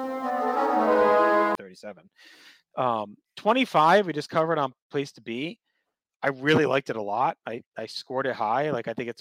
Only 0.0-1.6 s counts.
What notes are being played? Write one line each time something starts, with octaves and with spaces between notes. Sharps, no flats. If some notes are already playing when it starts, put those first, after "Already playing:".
Already playing: C4
F5
B3 D5
B3
A4
C4
C#4 D#4
B3
A3 D#4
G#3 B4
G#4
E4
F5